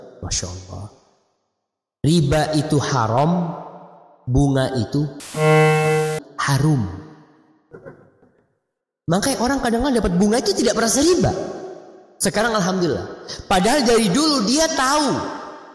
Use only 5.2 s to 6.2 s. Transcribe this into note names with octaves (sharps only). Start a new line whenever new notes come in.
D#3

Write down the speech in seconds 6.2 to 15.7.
harum. Makanya orang kadang-kadang dapat bunga itu tidak merasa riba. Sekarang Alhamdulillah. Padahal dari dulu dia tahu.